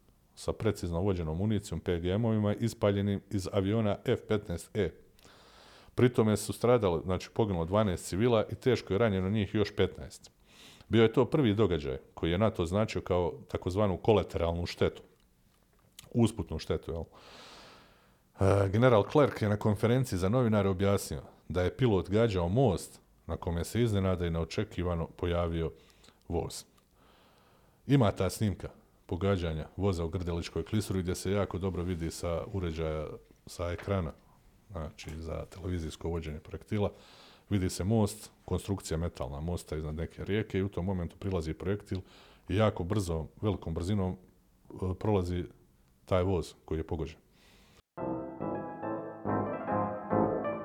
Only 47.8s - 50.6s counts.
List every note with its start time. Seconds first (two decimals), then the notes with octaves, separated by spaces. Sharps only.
47.98 C2 C3 F3 E5
48.40 G#1 G#2 E3 E5
48.55 G#5
48.69 G#5
48.83 A2 E3 G#3 C4 A5
49.25 G#1 G#2 E3 A3 C4
49.46 D5
49.53 E5
49.60 F5
49.67 G#2 F3 G#3 C4 G#5
50.10 A1 G#2 F3 A3
50.44 D5